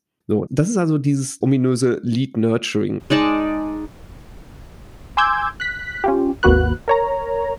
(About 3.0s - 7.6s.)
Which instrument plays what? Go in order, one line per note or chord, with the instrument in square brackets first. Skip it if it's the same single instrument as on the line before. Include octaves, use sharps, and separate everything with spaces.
[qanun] G#3 D#4 D5 A5
[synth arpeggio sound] G#5 C6 D6 E6 G6 G#6
F#6 B6
C#4 F4 G4
G#1 D#2 A#3 F#4 B4 F#6
A#4 C#5 A#5